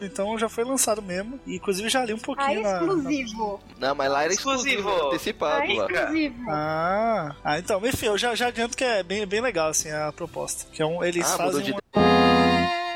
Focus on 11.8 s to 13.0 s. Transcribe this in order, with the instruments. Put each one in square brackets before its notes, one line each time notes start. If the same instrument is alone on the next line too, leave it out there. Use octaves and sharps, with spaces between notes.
[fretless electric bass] F2 G#3 [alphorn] B3 [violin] F4 A#5 [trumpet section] G#4